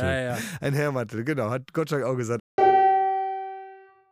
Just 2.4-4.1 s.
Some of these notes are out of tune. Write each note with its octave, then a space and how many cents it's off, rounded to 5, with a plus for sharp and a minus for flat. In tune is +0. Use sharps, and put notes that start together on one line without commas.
G4 -35 F#5 +45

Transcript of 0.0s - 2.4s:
Ja, ja. Ein Herrmantel, genau, hat Gottschalk auch gesagt.